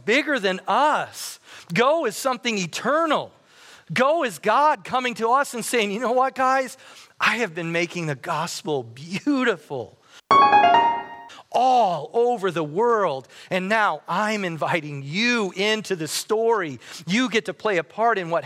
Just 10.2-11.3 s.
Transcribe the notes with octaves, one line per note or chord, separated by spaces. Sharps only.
C#6
G#5
G#5
F5
A#5